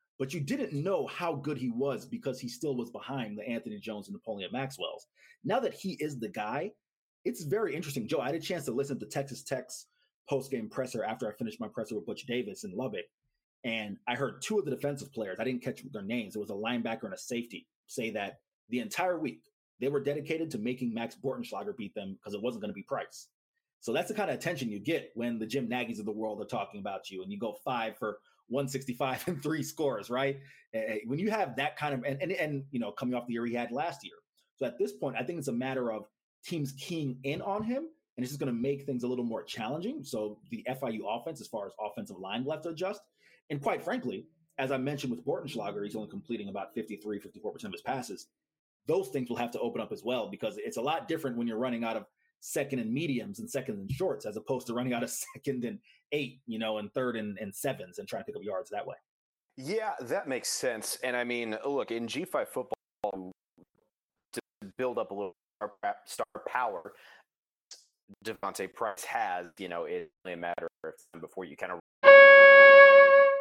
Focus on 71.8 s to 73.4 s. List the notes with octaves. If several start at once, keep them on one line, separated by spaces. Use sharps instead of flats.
C#5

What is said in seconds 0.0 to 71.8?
but you didn't know how good he was because he still was behind the Anthony Jones and Napoleon Maxwell's. Now that he is the guy, it's very interesting. Joe, I had a chance to listen to Texas Tech's post game presser after I finished my presser with Butch Davis in Lubbock. And I heard two of the defensive players, I didn't catch their names. It was a linebacker and a safety say that the entire week they were dedicated to making Max Bortenschlager beat them because it wasn't going to be Price. So that's the kind of attention you get when the Jim Nagy's of the world are talking about you and you go five for 165 and three scores, right? When you have that kind of, and, and, and, you know, coming off the year he had last year. So at this point, I think it's a matter of teams keying in on him and this is going to make things a little more challenging. So the FIU offense, as far as offensive line, will have to adjust. And quite frankly, as I mentioned with Bortenschlager, he's only completing about 53, 54% of his passes. Those things will have to open up as well because it's a lot different when you're running out of second and mediums and second and shorts as opposed to running out of second and eight, you know, and third and, and sevens and trying to pick up yards that way. Yeah, that makes sense. And I mean, look, in G5 football, to build up a little star power, D'Vonte Price has, you know, it's only a matter of time before you kind of